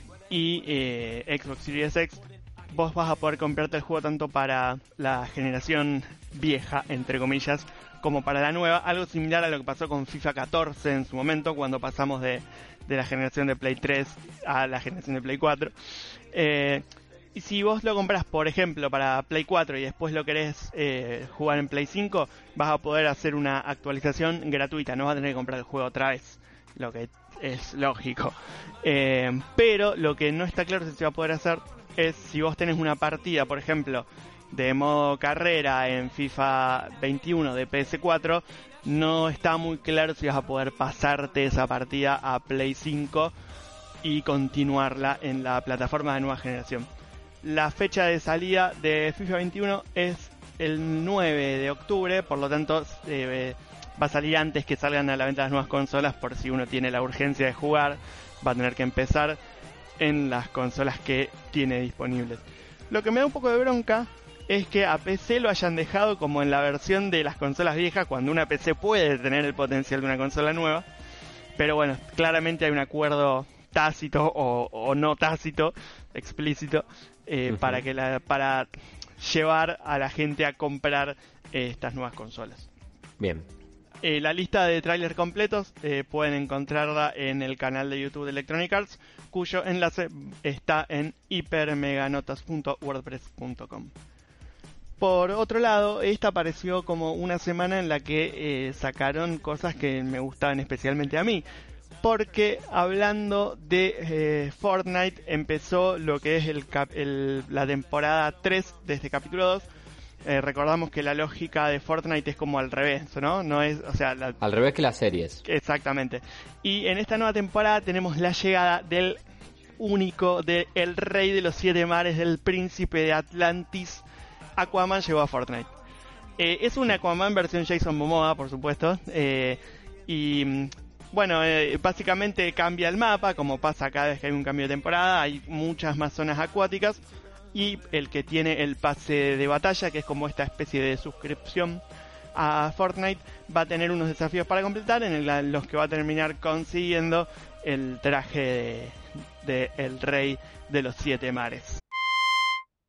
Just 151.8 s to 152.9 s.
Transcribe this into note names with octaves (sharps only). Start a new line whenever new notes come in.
C6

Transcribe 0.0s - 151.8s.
y eh, Xbox Series X vos vas a poder comprarte el juego tanto para la generación vieja, entre comillas, como para la nueva. Algo similar a lo que pasó con FIFA 14 en su momento, cuando pasamos de, de la generación de Play 3 a la generación de Play 4. Eh, y si vos lo compras, por ejemplo, para Play 4 y después lo querés eh, jugar en Play 5, vas a poder hacer una actualización gratuita, no vas a tener que comprar el juego otra vez, lo que es lógico. Eh, pero lo que no está claro si se va a poder hacer es si vos tenés una partida, por ejemplo, de modo carrera en FIFA 21 de PS4, no está muy claro si vas a poder pasarte esa partida a Play 5 y continuarla en la plataforma de nueva generación. La fecha de salida de FIFA 21 es el 9 de octubre, por lo tanto eh, va a salir antes que salgan a la venta las nuevas consolas por si uno tiene la urgencia de jugar, va a tener que empezar en las consolas que tiene disponibles. Lo que me da un poco de bronca es que a PC lo hayan dejado como en la versión de las consolas viejas, cuando una PC puede tener el potencial de una consola nueva. Pero bueno, claramente hay un acuerdo tácito o, no tácito, explícito, eh, para que la, para llevar a la gente a comprar eh, estas nuevas consolas. Bien, eh, la lista de trailers completos pueden encontrarla en el canal de YouTube de Electronic Arts, cuyo enlace está en hipermeganotas.wordpress.com. Por otro lado, esta pareció como una semana en la que eh, sacaron cosas que me gustaban especialmente a mí. Porque hablando de Fortnite empezó lo que es el, la temporada 3 de este capítulo 2 eh, recordamos que la lógica de Fortnite es como al revés, ¿no? No es, o sea, al revés que las series. Exactamente. Y en esta nueva temporada tenemos la llegada del único, del el rey de los siete mares, del príncipe de Atlantis. Aquaman llegó a Fortnite. Eh, es un Aquaman versión Jason Momoa, por supuesto. Eh, y bueno, básicamente cambia el mapa, como pasa cada vez que hay un cambio de temporada. Hay muchas más zonas acuáticas y el que tiene el pase de batalla, que es como esta especie de suscripción a Fortnite, va a tener unos desafíos para completar en los que va a terminar consiguiendo el traje de, el rey de los siete mares.